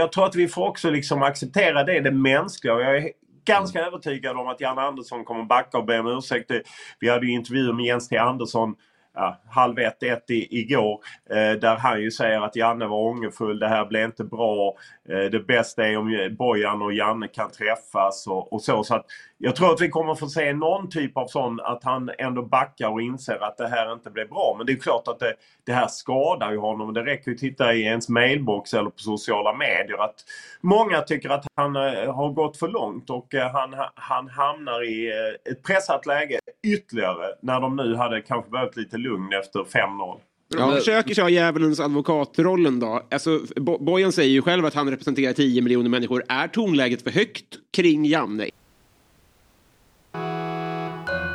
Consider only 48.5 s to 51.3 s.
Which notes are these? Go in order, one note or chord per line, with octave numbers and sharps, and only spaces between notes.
E3 F#4 G#4
E2 F3 C#5 F#6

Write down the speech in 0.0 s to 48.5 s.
Jag tror att vi får också liksom acceptera det, det mänskliga. Jag är ganska mm. övertygad om att Janne Andersson kommer backa och be om ursäkt. Vi hade ju intervjuer med Jens T Andersson ja, halv ett, ett i, igår. Eh, där han ju säger att Janne var ångerfull. Det här blev inte bra. Eh, det bästa är om Bojan och Janne kan träffas och, och, så. så att jag tror att vi kommer få se någon typ av sån att han ändå backar och inser att det här inte blev bra. Men det är klart att det, det här skadar ju honom. Det räcker ju att titta i ens mailbox eller på sociala medier att många tycker att han eh, har gått för långt och eh, han, han hamnar i eh, ett pressat läge ytterligare när de nu hade kanske behövt lite lugn efter 5-0. De försöker köra djävulens advokatrollen då. Alltså, Bojan säger ju själv att han representerar 10 miljoner människor. Är tonläget för högt kring Janne?